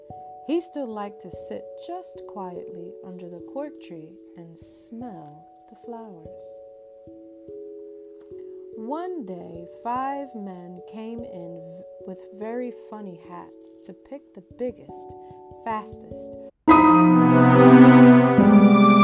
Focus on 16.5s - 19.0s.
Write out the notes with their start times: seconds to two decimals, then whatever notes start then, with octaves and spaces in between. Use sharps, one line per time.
16.68 F3 D#4 B5 D#6
17.04 C3 B3
18.38 G3 G#3 D6